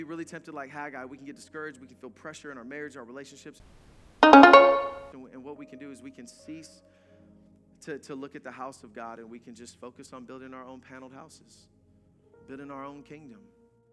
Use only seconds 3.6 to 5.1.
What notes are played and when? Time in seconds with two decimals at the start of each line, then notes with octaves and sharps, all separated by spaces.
4.23 D#4
4.33 C#4
4.43 F4
4.53 C#5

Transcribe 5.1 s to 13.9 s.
And, and what we can do is we can cease to, to look at the house of God and we can just focus on building our own paneled houses, building our own kingdom.